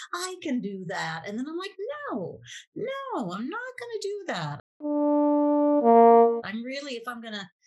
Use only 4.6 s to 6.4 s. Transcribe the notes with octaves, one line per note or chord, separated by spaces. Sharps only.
D4
A#3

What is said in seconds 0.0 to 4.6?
I can do that, and then I'm like, no, no, I'm not going to do that.